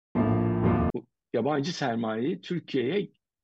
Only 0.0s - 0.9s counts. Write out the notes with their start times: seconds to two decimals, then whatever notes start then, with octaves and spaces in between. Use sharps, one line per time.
0.15 A#1 A2 F3 A#3 F4
0.63 F1 D#2 D3 F3 A#3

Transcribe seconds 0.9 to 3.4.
yabancı sermayeyi Türkiye'ye